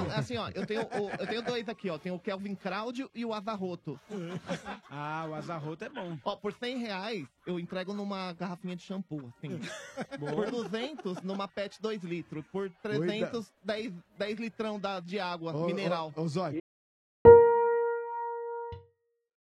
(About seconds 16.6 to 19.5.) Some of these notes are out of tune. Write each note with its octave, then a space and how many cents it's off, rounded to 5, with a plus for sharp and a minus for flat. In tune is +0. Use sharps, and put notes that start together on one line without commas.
A#4 +10